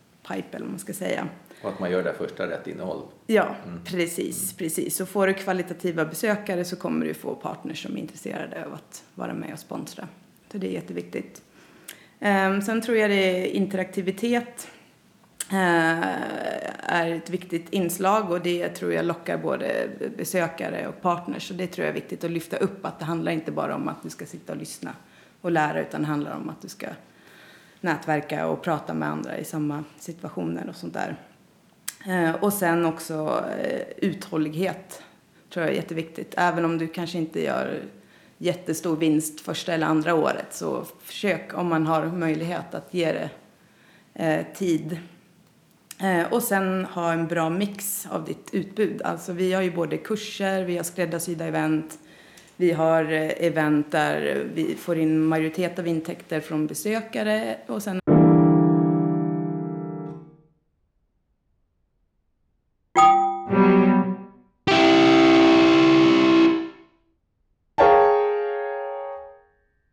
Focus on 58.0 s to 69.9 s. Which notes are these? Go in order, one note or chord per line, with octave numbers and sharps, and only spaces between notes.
D3 E3 G3 A#3
F4 G5 D#6
B2 F#3 G3
E4 G4
G#4 A#4 C#5 F5 G5 A5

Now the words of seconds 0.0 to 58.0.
pipe eller vad man ska säga. Och att man gör det första rätt innehåll. Ja, precis, precis. Så får du kvalitativa besökare så kommer du få partners som är intresserade av att vara med och sponsra. Så det är jätteviktigt. Ehm, sen tror jag det är interaktivitet eh, är ett viktigt inslag och det tror jag lockar både besökare och partners. Och det tror jag är viktigt att lyfta upp att det handlar inte bara om att du ska sitta och lyssna och lära utan det handlar om att du ska nätverka och prata med andra i samma situationer och sånt där. Eh, och sen också eh, uthållighet tror jag är jätteviktigt. Även om du kanske inte gör jättestor vinst första eller andra året så försök om man har möjlighet att ge det eh, tid Eh, och sen ha en bra mix av ditt utbud. Alltså vi har ju både kurser, vi har skräddarsydda event, vi har eh, event där vi får in majoritet av intäkter från besökare och sen